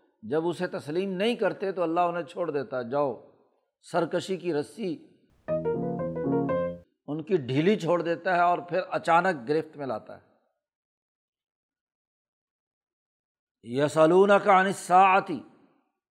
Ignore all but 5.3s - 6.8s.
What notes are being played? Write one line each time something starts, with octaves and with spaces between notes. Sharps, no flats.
E2 D#5
A#4
C#3 F3 A#3 C#4
B4
E2 C5
B4
C#3 F3 A#3 C#4
A#4
F2 C5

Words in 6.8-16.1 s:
ان کی ڈھیلی چھوڑ دیتا ہے اور پھر اچانک گرفت میں لاتا ہے۔ یسلون کا انصا آتی